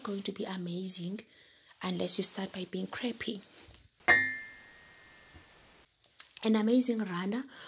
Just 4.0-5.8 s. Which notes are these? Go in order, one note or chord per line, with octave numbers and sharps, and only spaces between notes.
A6 A#6 C7